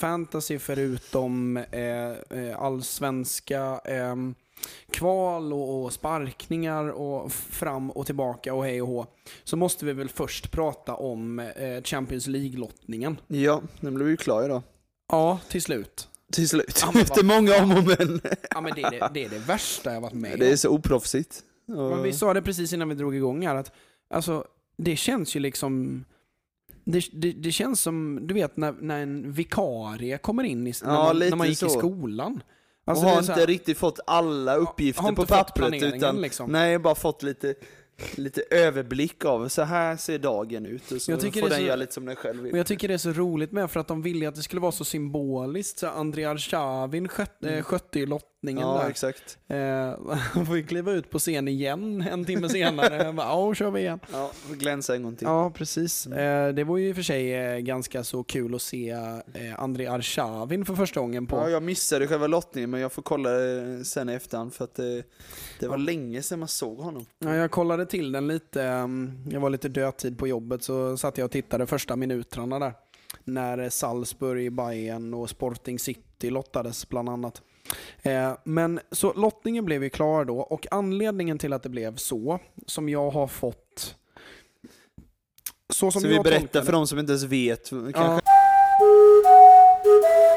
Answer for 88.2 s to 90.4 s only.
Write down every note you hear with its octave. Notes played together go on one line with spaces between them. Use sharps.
G5
G#4
F#5
G#4
E5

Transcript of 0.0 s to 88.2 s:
fantasy, förutom allsvenska ehm, kval och, sparkningar och fram och tillbaka och hej och hå, så måste vi väl först prata om Champions League-lottningen. Ja, den blev ju klar idag. Ja, till slut. Till slut. Ja, Efter många om och men. Ja, men det, är det, det är det värsta jag varit med om. Det är så oproffsigt. Och- Men vi sa det precis innan vi drog igång här att alltså, det känns ju liksom det, det, det känns som, du vet när, när en vikarie kommer in i, när, Ja, man, när man gick i så. skolan. och Alltså, har är så inte här- riktigt fått alla uppgifter har på inte fått pappret utan liksom. nej, bara fått lite, lite överblick av så här ser dagen ut och så Jag tycker får det är den så- göra lite som den själv vill. Och jag tycker det är så roligt med för att de ville att det skulle vara så symboliskt. Så Andrei Arshavin skött, eh, skötte ju lottningen Mm. ja, där. exakt. Eh, Han får ju kliva ut på scen igen en timme senare. Bara, Ja, kör vi igen. Ja, glänsa en gång till. Ja, precis. Eh, Det var ju i och för sig eh, ganska så kul att se eh, Andrei Arshavin för första gången på... Ja, jag missade själva lottningen men jag får kolla det sen i efterhand för att det, var länge sedan man såg honom. Ja, jag kollade till den lite. um, Jag var lite dödtid på jobbet så satt jag och tittade första minuterna där. När Salzburg, Bayern och Sporting City lottades bland annat. Eh, Men så lottningen blev ju klar då och anledningen till att det blev så, som jag har fått... Så som Så vi berättar tolkar för de som inte ens vet kanske Ja.